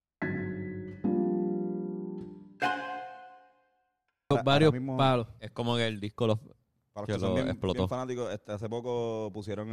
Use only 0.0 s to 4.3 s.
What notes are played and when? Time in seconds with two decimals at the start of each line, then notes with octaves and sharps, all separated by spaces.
0.22 G1 G#2 F#3 G#6 A6 B6
1.04 F3 G3 A#3 C4 D4 F4
2.62 C5 F5 F#5 G#5 A5 C6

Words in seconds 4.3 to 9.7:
ahora varios mismo- palos. Es como que el disco los... Para Que que son lo bien, explotó. bien fanáticos, este, hace poco pusieron